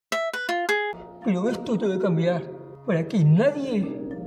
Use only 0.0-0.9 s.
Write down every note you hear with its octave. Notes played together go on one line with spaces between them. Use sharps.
E5
B4
F4
G#4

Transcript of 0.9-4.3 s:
pero esto debe cambiar para que nadie